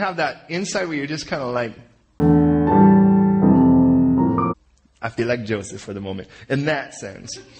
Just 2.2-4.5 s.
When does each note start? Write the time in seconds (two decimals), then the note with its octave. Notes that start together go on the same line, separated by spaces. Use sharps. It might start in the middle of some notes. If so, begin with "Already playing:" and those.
Already playing: E2 D3 A3
2.67 A2 E3 G3 A5
3.42 F2 C3 E3
4.17 A2 F3 A#3 A#5
4.38 D6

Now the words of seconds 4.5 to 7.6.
I feel like Joseph for the moment, in that sense.